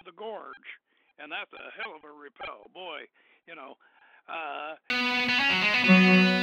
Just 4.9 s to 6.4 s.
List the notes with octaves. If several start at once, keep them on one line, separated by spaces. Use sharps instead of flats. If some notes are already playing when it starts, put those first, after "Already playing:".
Already playing: B3
B3
C#4
F#3
G#3
B3
F#3 B3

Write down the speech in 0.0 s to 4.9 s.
the gorge and that's a hell of a repel, boy. You know, uh,